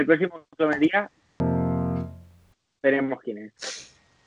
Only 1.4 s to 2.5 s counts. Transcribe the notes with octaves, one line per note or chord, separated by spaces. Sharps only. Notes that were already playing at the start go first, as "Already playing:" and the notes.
Already playing: F2 C3 F3 A#3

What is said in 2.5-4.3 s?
veremos quién es.